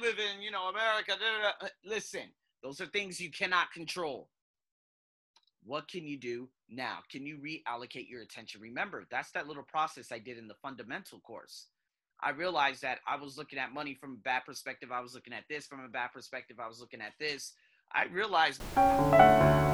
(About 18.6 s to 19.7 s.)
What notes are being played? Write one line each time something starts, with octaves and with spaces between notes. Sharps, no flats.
C#4 G5
D3
E5
A3 F#5
D2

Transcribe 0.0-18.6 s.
live in, you know, America. Listen, those are things you cannot control. What can you do now? Can you reallocate your attention? Remember, that's that little process I did in the fundamental course. I realized that I was looking at money from a bad perspective. I was looking at this from a bad perspective. I was looking at this. I realized,